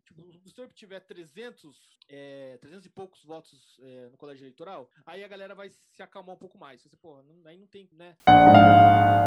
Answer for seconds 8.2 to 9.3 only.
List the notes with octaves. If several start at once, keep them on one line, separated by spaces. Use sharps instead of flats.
A#1 F#5
G#2
F5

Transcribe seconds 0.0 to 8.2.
Tipo, se o Trump tiver 300, é, 300 e poucos votos é, no colégio eleitoral, aí a galera vai se acalmar um pouco mais. Você, pô, não, aí não tem, né?